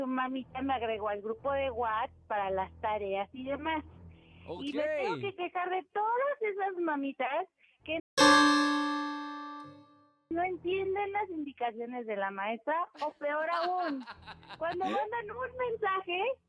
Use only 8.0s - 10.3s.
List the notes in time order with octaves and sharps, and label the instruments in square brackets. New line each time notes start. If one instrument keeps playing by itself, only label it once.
[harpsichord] D4 C5 C#5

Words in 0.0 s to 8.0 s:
su mamita me agregó al grupo de WhatsApp para las tareas y demás. Y me tengo que quejar de todas esas mamitas que